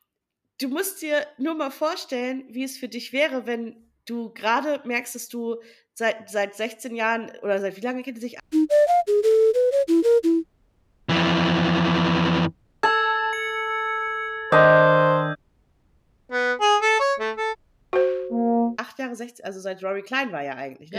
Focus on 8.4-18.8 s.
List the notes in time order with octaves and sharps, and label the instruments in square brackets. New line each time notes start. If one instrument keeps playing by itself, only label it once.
[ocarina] D#4
D5
F5
G#4
A4
B4
C#5
E4
A#4
E4
[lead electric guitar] F2 E3
[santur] A4 [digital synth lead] A5 [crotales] E6 G#6
[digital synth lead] C#7
[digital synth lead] D#3 [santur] D4 D#5 [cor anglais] C5 [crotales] G6
[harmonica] B3
G#4
A4
C#5
A3
A4
[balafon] F#4 C5
[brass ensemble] A#3